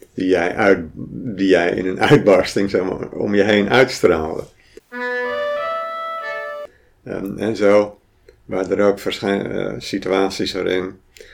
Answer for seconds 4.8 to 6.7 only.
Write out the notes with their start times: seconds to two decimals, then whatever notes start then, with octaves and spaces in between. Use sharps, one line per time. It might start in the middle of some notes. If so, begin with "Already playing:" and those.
4.93 B3 B4
5.25 D5
5.57 E5
6.22 A4 D5